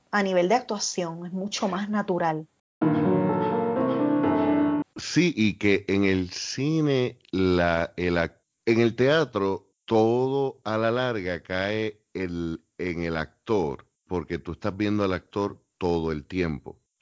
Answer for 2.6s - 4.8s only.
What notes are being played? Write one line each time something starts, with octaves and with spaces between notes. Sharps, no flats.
G2 A#2 D#3
F#3
A4
A#3
A2 C3 C5
D4
F#2 A2 A4
D4